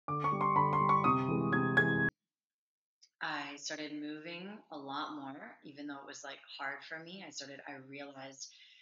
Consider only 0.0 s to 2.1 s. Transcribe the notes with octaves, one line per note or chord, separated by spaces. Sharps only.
D3 D6
C#6
G3
C6
D3 B5
C6
G3
C#6
C3 D#6
E3 G#3
C3 G#6
E3 G#3 G#6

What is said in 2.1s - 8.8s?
i started moving a lot more even though it was like hard for me i started i realized